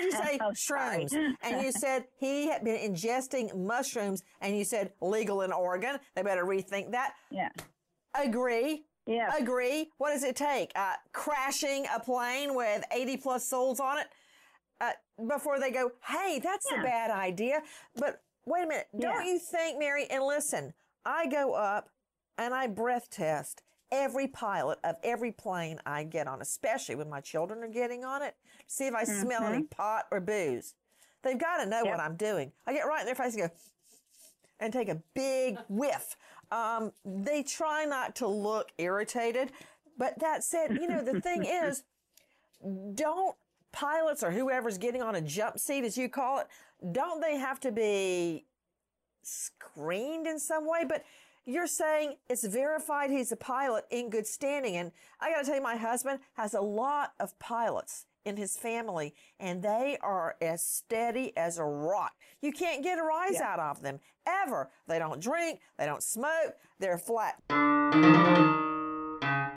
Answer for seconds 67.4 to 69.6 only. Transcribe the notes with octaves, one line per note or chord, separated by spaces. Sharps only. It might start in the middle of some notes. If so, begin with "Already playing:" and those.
D3
D#3
D#3 F3
F3 G3
D#3 F3
D#3
C#3